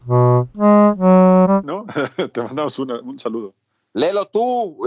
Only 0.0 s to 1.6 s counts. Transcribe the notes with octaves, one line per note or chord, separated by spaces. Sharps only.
B2
G#3
F#3
G3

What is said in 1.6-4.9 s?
¿no? Te mandamos un saludo. Léelo tú,